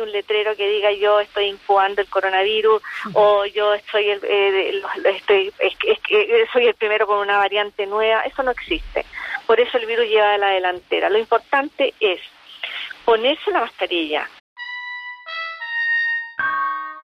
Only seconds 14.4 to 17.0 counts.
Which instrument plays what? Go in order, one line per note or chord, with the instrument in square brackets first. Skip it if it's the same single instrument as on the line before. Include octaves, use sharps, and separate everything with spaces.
[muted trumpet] B5
E5
A#5
[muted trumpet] D#4 [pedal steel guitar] C#6 G6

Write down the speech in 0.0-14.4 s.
un letrero que diga yo estoy incubando el coronavirus o yo estoy, el, eh, estoy soy el primero con una variante nueva, eso no existe. Por eso el virus lleva a la delantera. Lo importante es ponerse la mascarilla,